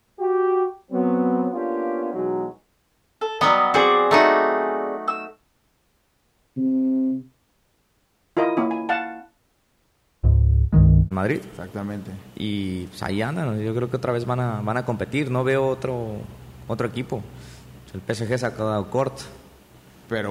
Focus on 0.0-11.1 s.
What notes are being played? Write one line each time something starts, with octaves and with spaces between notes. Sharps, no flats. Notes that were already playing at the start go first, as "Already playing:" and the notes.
F#4 G4
F#3 B3 C4
A#3 B3 C#4 D4 F4 G4
E2 B2 F#3 G#3 D#4
A4
F#3 G3 B3 D#5 A#5
C4 F#4 G#4 D5
A3 D#4 F#4
E6
C3
E4 F4 A#4 D#5
A#3 C#4 E4
G#5
F5 F#5 A5
C#2 G#2
C2 G2 D#3 G#3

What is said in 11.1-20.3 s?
Madrid. Exactamente. Y pues, ahí andan, yo creo que otra vez van a, van a competir. No veo otro, otro equipo. El PSG se ha quedado corto. Pero